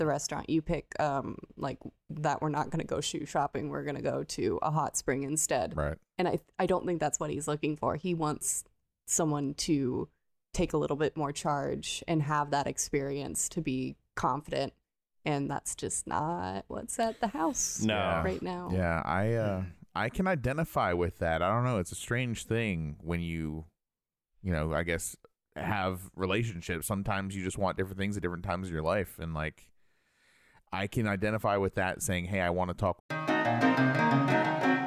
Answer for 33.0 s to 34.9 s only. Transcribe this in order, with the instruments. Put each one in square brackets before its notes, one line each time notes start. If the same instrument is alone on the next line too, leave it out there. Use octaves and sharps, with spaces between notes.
[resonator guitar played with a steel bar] D#3
A3 D#4 F#4
A#2
F3 C4 D#4 A#4
C3
D#3 A#3
C#3
F#3 A3 D#4
D#3
F#3 C4 F#4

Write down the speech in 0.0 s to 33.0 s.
the restaurant, you pick um like that we're not going to go shoe shopping, we're going to go to a hot spring instead Right. and I I don't think that's what he's looking for. He wants someone to take a little bit more charge and have that experience to be confident. And that's just not what's at the house No. right now. Yeah, I uh I can identify with that. I don't know, it's a strange thing when you you know, I guess have relationships. Sometimes you just want different things at different times of your life and like I can identify with that saying, "Hey, I want to talk